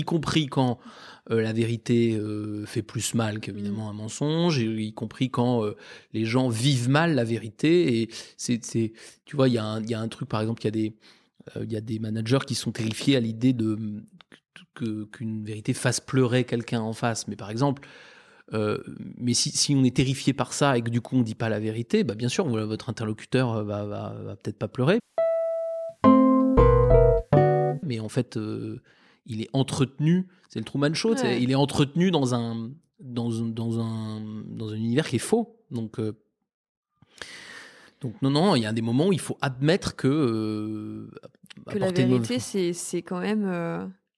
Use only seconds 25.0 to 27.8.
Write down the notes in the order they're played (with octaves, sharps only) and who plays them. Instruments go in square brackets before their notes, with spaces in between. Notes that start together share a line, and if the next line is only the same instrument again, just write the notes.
[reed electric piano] E5
[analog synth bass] A3 [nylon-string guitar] C4 [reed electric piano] C6
[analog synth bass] A1 [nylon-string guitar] B2 B4 [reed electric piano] A#4 C6
[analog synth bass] F#1 [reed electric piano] A#4 E5
[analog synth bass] D3 [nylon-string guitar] B3 F#4 [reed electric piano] D5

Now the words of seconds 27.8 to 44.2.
mais en fait, euh, il est entretenu. C'est le Truman Show. Ouais. Il est entretenu dans un dans un dans un dans un univers qui est faux. Donc euh, donc non non, il y a des moments où il faut admettre que euh, que la vérité c'est c'est quand même euh,